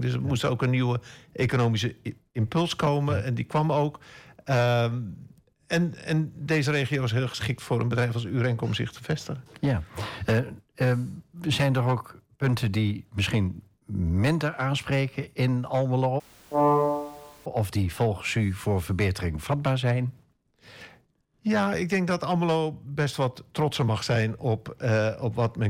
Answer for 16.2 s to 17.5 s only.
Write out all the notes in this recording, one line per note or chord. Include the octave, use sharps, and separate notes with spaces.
D3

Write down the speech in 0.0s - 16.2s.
Dus er moest ook een nieuwe economische impuls komen en die kwam ook. Ehm, en, en deze regio is heel geschikt voor een bedrijf als Urenco om zich te vestigen. Ja. Uh, uh, zijn er ook punten die misschien minder aanspreken in Almelo...